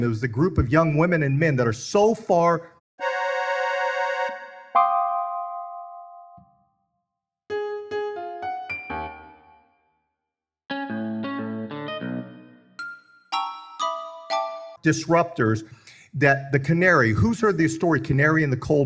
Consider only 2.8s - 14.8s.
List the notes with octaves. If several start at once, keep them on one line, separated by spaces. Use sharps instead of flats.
C5 C#5 F#5 A#5
F5 G5 C6 D6 D#6
G#4
G#4
F4
F#5
D7
D#2
C#4
A2
C#4
A2
D3
D#5
B1
F6
G5 A5 A#5 C#6 E6
E5 B5 D6 D#6
E5 G5 A5 D6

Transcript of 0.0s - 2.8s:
It was a group of young women and men that are so far